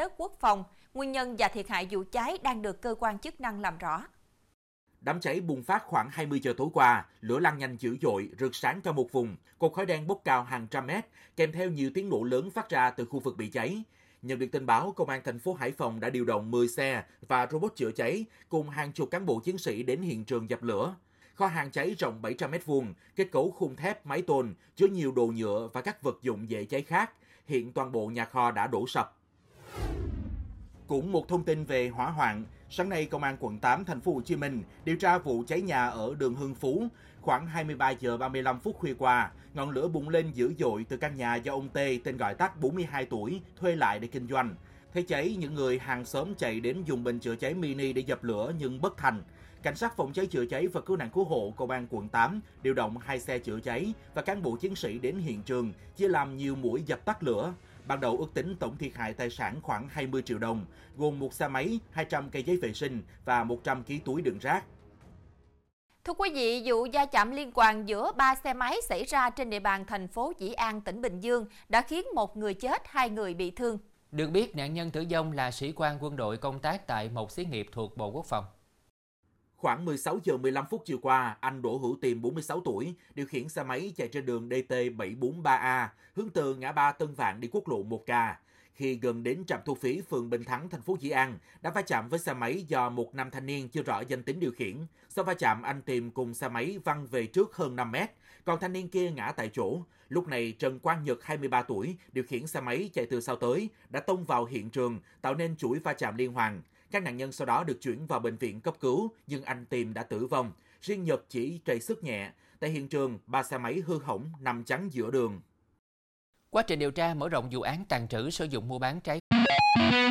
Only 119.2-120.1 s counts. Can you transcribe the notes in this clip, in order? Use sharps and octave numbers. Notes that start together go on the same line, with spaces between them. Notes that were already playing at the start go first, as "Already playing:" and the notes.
A#3 C4
C#5 F5
G#5
A#3 E4
B3